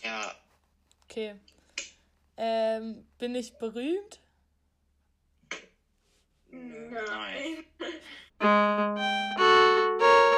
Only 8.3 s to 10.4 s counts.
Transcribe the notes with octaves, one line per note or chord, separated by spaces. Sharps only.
G#3
G5
F#4 A4
A#4 C#5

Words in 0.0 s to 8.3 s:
Ja, Okay. Ähm, bin ich berühmt? nein.